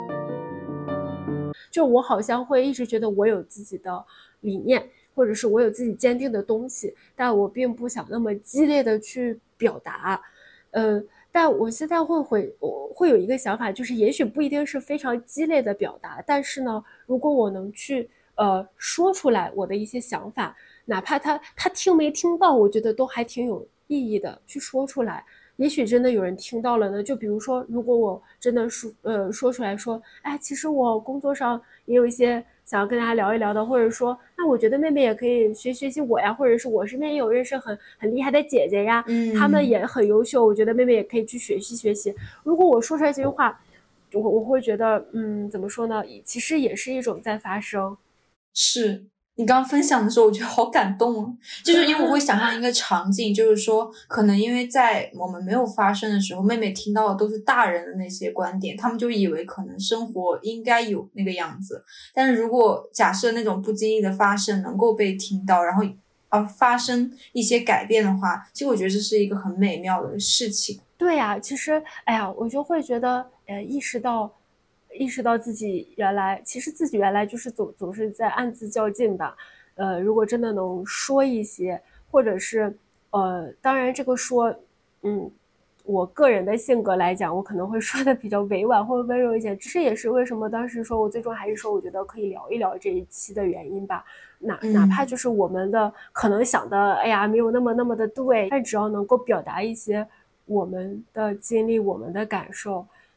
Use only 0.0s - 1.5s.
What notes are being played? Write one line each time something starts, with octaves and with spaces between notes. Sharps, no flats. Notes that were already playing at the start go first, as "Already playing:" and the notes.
Already playing: F3 A#3 A#5
D3 D5
D3 B4
F#2
D3
F#2 D5
F#2
D3